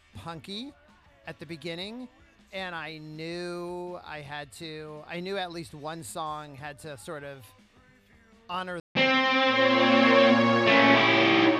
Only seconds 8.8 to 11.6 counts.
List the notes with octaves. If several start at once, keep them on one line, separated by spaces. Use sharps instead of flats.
C4
A#2 C#5
A3 C#4
E4 G4
D#4 C#5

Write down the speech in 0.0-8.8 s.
punky at the beginning and I knew I had to I knew at least one song had to sort of honor